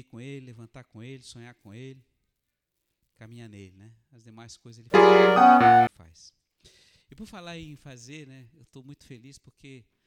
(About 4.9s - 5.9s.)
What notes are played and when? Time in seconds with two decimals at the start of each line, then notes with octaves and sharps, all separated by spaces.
4.94 F#3 G3 F4 G#4 A#4 D5
5.36 B3 C#4 F#5 G5 D#6
5.60 A#2 F#5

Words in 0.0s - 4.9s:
com ele, levantar com ele, sonhar com ele, caminhar nele, né? As demais coisas ele